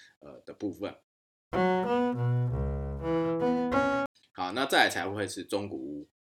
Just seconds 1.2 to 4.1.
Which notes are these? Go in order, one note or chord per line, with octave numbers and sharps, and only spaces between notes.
F#3
B3
B2
C#2
E3
B3
C#4